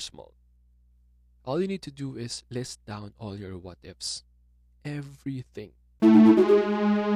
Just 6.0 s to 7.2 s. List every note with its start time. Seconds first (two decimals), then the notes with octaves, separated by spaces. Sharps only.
6.02 A3 E4
6.13 D#4
6.25 E4
6.37 G#3 F#4
6.48 G#4